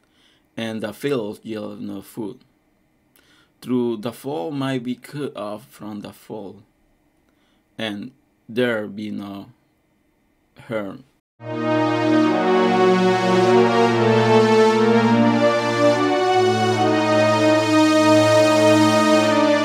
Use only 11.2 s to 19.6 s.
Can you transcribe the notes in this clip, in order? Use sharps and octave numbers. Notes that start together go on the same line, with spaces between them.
A#2 D#4
F#3 F#4
A#2
A#3 A#4
A3 A4
A#2 A#3 A#4
D4 D5
F#4 F#5
A2
D#4 D#5
D#4 D#5
A2
D4 D5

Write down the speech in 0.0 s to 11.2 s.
and the fields yield no food. Through the fall might be cut off from the fall, and there be no herd